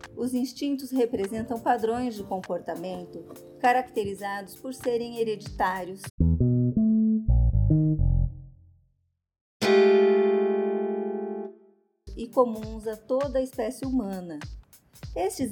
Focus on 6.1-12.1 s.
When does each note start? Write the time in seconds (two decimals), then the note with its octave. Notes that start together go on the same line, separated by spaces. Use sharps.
6.20 E2
6.40 B2
6.77 A3
7.28 A#1
7.53 G#1
7.70 D#3
7.99 F1
9.62 G#3 A3 F4 G4